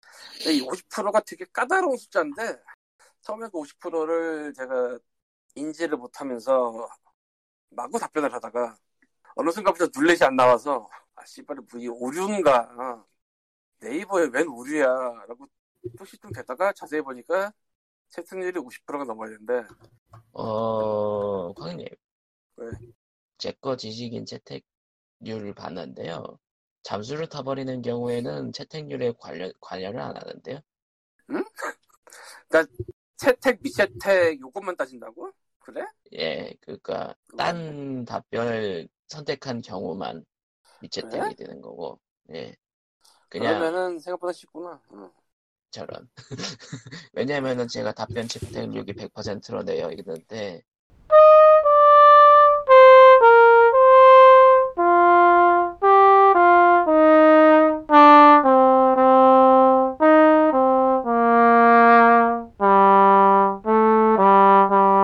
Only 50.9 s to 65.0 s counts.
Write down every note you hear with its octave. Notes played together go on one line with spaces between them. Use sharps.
D#5
D5
C5
A#4
C5
F4
G4
F4
D#4
D4
C4
C4
D#4
C4
A#3
G3
A3
G3
G3